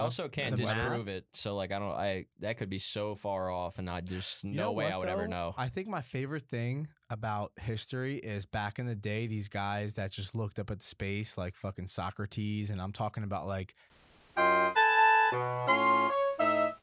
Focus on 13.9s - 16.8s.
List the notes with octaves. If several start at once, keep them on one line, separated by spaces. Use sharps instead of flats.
F#2 F4 D#5 G5 C6
A4 B4 G#5 A5
B2
A2 C#4 F4 C6
C#5
A2 D#4 D#5 E5